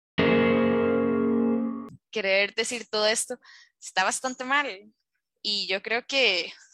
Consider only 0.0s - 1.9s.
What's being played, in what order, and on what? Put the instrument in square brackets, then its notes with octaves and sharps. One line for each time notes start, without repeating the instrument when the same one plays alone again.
[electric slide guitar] A#3 C#4 G#4 A#4 C5